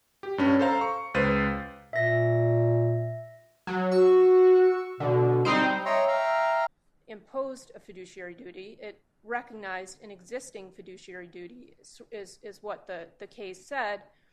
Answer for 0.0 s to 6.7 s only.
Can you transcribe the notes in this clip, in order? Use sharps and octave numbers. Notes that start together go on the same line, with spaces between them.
G4
G2 C#4
A4 C5 F5 A#5
C#6
C#2 B4 C5 A6 D#7
A#2 E5 A#6
F#3
F#4 C#6 E6
B2 D3
G3 C4 D#4 C5
C#5 D#5 E5 G5 A#5 C6
E5 F5 G5 A#5